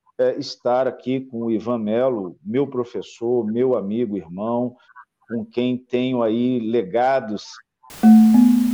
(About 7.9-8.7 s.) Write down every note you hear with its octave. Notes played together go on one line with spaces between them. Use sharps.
A3
B3